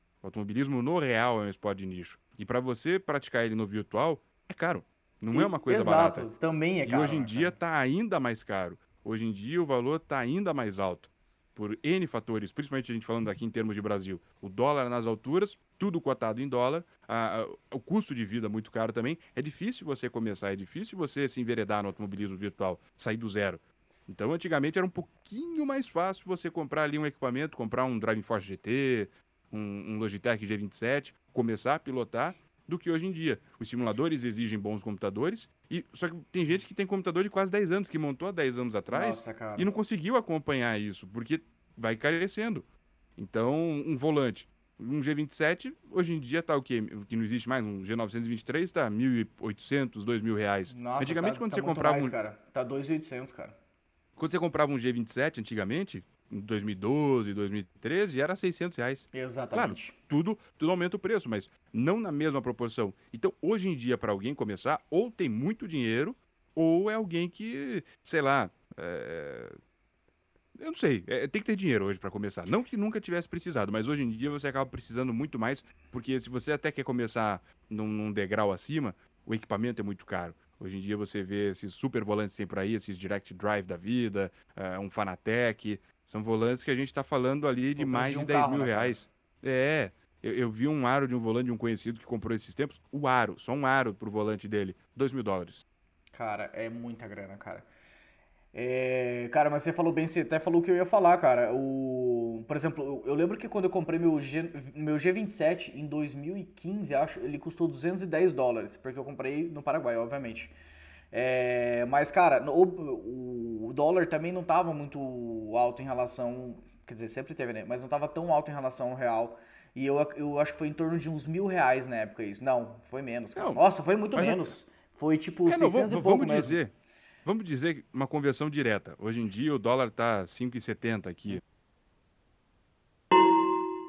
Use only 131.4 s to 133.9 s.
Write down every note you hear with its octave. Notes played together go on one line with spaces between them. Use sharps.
E4 F#4 A#5 C6